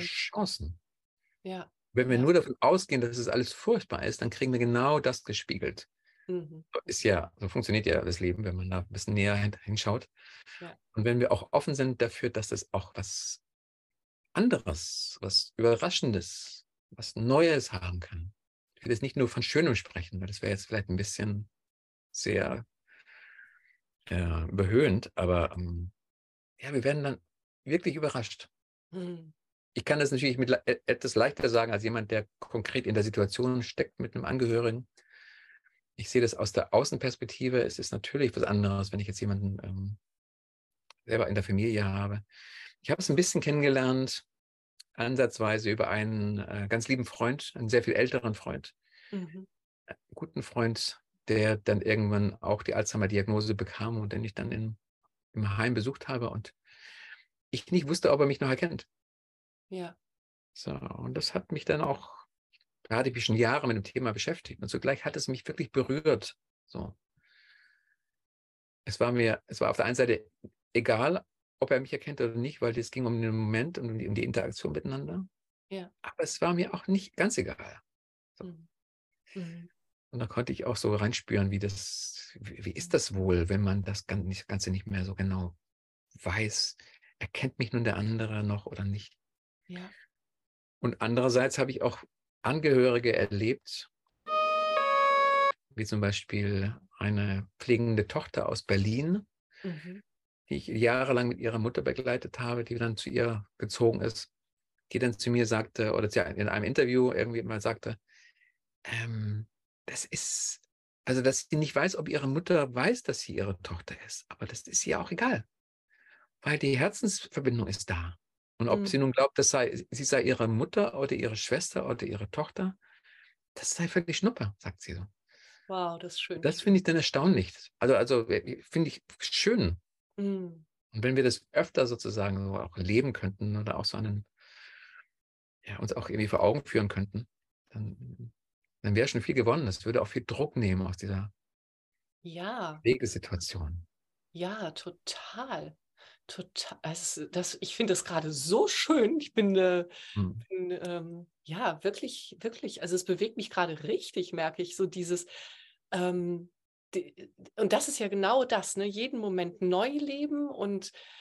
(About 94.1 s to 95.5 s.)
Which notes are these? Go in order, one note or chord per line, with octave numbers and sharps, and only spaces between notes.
D#5
C#5